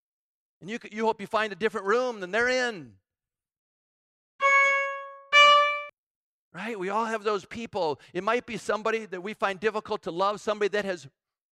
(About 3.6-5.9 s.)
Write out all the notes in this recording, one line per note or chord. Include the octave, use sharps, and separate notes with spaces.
C#5
D5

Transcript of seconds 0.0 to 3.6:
And you, you hope you find a different room than they're in.